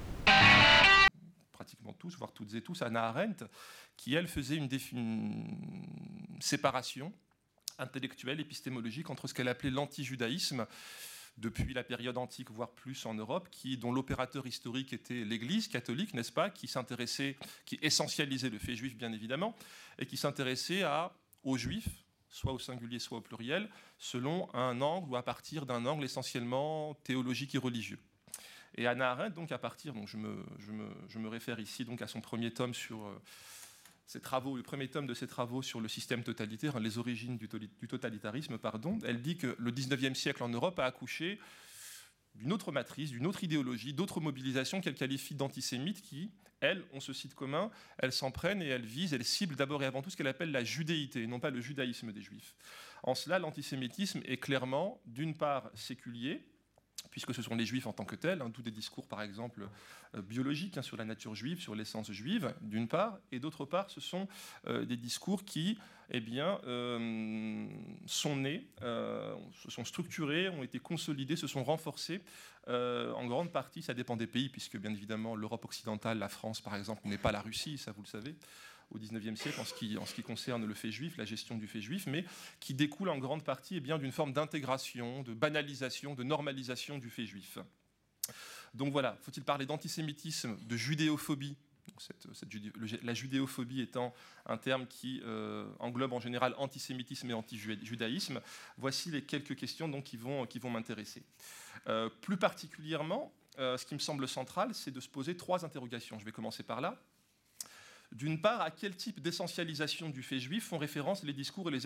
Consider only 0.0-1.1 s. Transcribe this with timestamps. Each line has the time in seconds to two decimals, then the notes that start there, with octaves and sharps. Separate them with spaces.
0.28 G#3 G5
0.40 G#2 C#4
0.60 D4 E4
0.85 G4